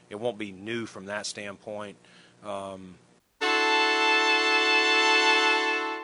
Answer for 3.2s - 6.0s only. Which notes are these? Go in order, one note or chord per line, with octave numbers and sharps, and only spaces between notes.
D4 E4 F#4 A4 A5 C6